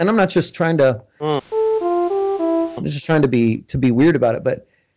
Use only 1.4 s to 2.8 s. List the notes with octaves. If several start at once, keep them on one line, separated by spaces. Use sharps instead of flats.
A4
F4
G4
E4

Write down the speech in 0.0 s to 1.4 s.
And I'm not just trying to, mm.